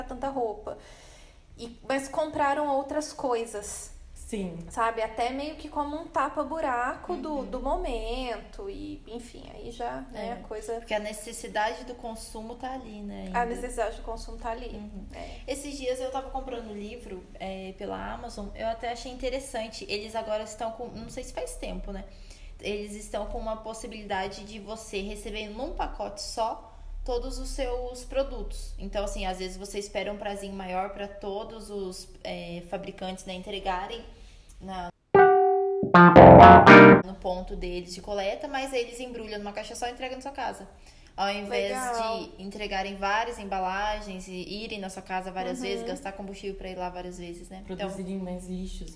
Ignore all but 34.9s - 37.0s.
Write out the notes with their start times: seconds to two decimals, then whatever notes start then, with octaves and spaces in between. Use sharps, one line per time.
35.15 G4 F#5
35.94 F3
36.16 C2 F2
36.38 F2 A#2 F#3
36.66 C3 G3 A#3 D4 D#4 A#4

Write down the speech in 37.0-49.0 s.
no ponto deles de coleta, mas eles embrulham numa caixa só e entregam na sua casa. Ao invés Legal. de entregarem várias embalagens e irem na sua casa várias Uhum. vezes, gastar combustível para ir lá várias vezes, né? Então, produzirem mais lixos,